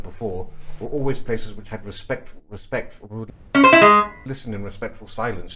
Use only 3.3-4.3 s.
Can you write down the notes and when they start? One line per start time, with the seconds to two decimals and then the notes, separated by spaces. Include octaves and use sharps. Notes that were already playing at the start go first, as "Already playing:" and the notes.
3.55 C#4
3.64 C5
3.73 E4
3.81 G#3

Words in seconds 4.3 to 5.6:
listen in respectful silence